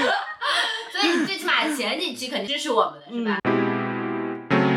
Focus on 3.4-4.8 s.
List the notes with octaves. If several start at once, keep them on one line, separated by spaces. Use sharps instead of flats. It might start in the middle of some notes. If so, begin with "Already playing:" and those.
B2 G#3 C4 E4 G4
C#3 F#3 A3 C4